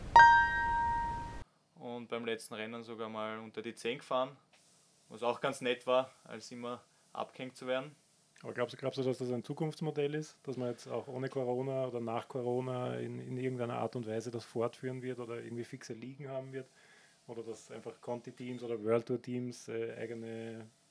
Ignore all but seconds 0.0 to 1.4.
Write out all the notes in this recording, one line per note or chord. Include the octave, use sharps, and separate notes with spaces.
A#5 G6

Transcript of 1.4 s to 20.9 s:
Und beim letzten Rennen sogar mal unter die 10 gefahren, was auch ganz nett war, als immer abgehängt zu werden. Aber glaubst, glaubst du, dass das ein Zukunftsmodell ist, dass man jetzt auch ohne Corona oder nach Corona in, in irgendeiner Art und Weise das fortführen wird oder irgendwie fixe Ligen haben wird? Oder dass einfach Conti-Teams oder World Tour-Teams äh, eigene